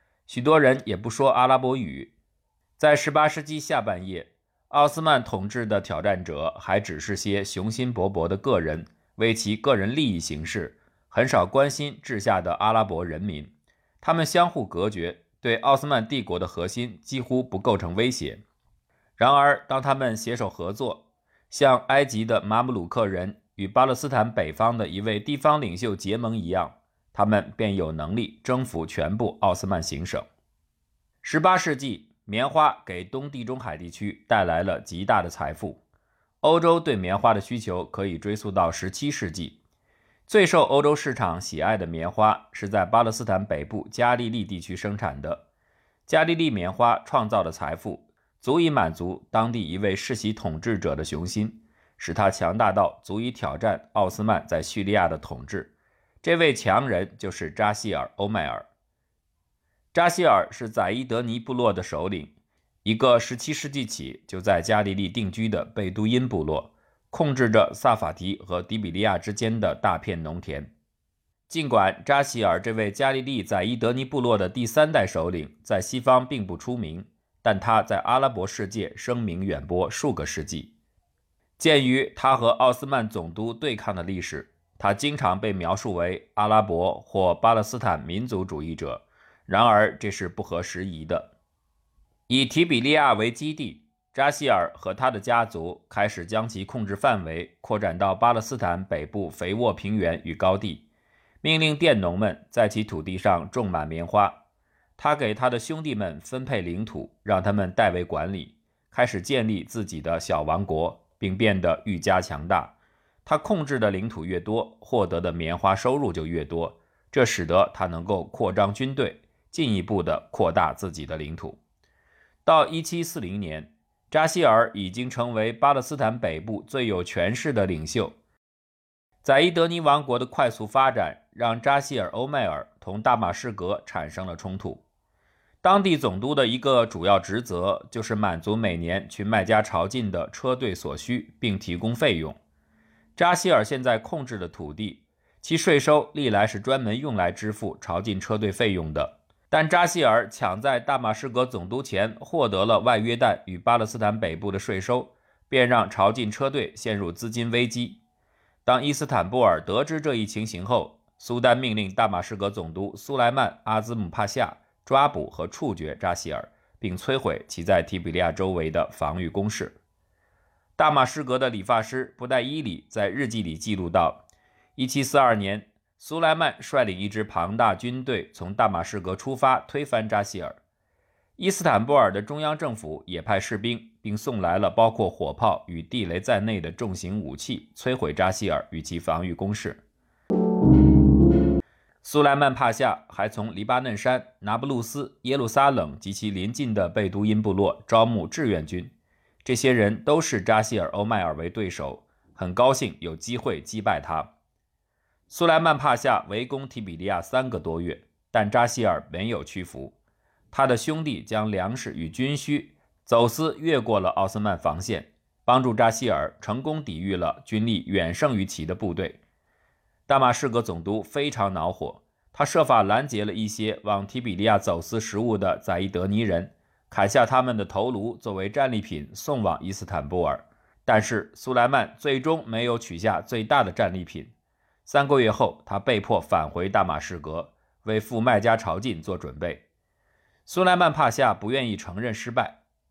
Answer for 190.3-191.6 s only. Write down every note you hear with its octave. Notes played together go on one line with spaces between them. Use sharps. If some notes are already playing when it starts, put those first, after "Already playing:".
Already playing: F#3 A3 D4 G4 B4
C#2 C3 D#3 G3
F3 A3 C#4 E4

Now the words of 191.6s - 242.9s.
苏莱曼帕夏还从黎巴嫩山、拿布鲁斯、耶路撒冷及其邻近的贝都因部落招募志愿军。这些人都是扎希尔·欧迈尔为对手，很高兴有机会击败他。苏莱曼帕夏围攻提比利亚三个多月，但扎希尔没有屈服。他的兄弟将粮食与军需走私越过了奥斯曼防线，帮助扎希尔成功抵御了军力远胜于其的部队。大马士革总督非常恼火，他设法拦截了一些往提比利亚走私食物的宰伊德尼人。砍下他们的头颅作为战利品送往伊斯坦布尔，但是苏莱曼最终没有取下最大的战利品。三个月后，他被迫返回大马士革，为赴麦加朝觐做准备。苏莱曼帕夏不愿意承认失败，